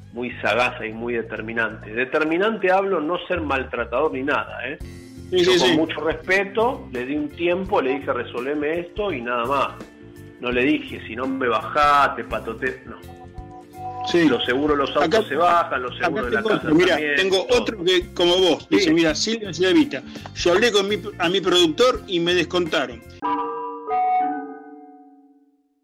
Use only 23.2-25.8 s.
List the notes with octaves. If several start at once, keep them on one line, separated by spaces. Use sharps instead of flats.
D4 A#4 B5 D6
A4 F#5
C#4 D4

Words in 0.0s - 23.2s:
muy sagaz y muy determinante. Determinante hablo no ser maltratador ni nada, ¿eh? Yo con mucho respeto le di un tiempo, le dije resolveme esto y nada más. No le dije si no me bajaste, patote, no Sí. Los seguros los autos se bajan, los seguros de la casa Mira, tengo otro que, como vos, dice, mira, Silvia Silvita, yo hablé con mi, a mi productor y me descontaron.